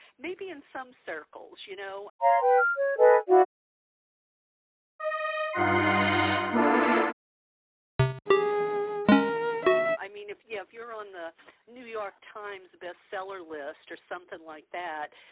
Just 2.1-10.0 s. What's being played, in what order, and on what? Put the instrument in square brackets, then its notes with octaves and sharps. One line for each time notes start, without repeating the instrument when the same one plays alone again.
[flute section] C#5 F5 A#5 C6
B4 G5
F6
C#5
A4 B4 D#5 G#5
E4 F#4 D5 F5
[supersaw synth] D#5
G2 D#4 F4 F#5 C6 C7
A#3 B3 D4 E4 F4 A4
[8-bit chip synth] C3
[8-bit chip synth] G4 [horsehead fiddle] G#4
[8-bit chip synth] G#3 C#4 [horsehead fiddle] A#4
[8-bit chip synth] F#4 [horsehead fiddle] E5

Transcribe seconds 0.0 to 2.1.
Maybe in some circles, you know.